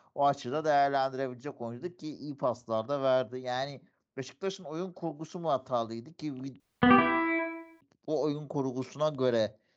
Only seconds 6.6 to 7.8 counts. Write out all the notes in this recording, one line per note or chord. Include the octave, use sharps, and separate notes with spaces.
B3
G4
E4